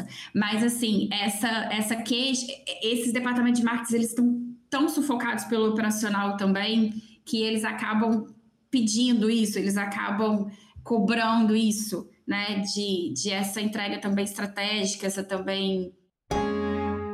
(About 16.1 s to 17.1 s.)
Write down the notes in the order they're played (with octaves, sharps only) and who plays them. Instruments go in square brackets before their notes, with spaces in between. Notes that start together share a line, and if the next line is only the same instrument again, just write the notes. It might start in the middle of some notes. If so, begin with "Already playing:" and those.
[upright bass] F2 A#3 [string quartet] G#3 [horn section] C#4 [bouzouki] G#4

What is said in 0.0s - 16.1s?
diferença. Mas assim, essa essa queixa, esses departamentos de marketing eles estão tão sufocados pelo operacional também que eles acabam pedindo isso, eles acabam cobrando isso, né? De, de essa entrega também estratégica, essa também